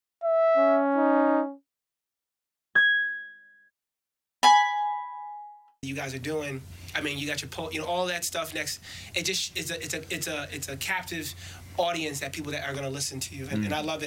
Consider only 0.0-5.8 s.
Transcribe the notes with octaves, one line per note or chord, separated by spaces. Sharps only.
E5
C#4
D#4
G#6
G#5 B5